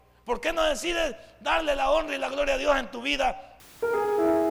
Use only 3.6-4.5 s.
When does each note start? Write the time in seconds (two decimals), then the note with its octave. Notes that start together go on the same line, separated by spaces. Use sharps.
3.82 A#4
3.93 G#4
4.18 E4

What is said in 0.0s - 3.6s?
¿Por qué no decides darle la honra y la gloria a Dios en tu vida